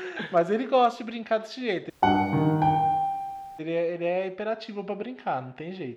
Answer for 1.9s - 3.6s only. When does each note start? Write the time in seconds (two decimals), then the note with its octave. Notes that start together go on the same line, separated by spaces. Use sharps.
2.02 G2 F#5
2.33 D#3
2.62 G5